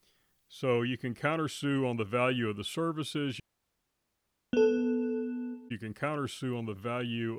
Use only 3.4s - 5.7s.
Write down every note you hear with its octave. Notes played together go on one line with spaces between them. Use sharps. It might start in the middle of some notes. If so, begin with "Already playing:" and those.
B3 A4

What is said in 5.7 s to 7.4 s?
You can countersue on the value